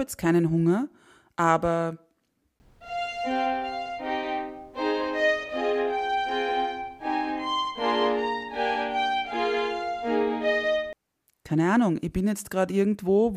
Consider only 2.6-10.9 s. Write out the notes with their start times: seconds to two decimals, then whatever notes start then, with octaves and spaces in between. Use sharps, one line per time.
2.87 F5
3.25 C4 G4
3.63 F5
4.01 C4 D#4 G4
4.76 C4 D#4 G#4 C5
5.15 D#5
5.51 C4 F4 G#4 D#5
5.89 G5
6.27 C4 F4 G#4
7.03 C4 D#4 G4 G#5
7.41 C6
7.78 A#3 D4 F4 G#4 C6
8.16 A#5
8.54 A#3 D4 G4 G#5
8.91 G5
9.29 A#3 F4 G#4 F5
10.04 A#3 D#4 G#4
10.43 D#5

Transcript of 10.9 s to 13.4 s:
keine Ahnung, ich bin jetzt gerade irgendwo,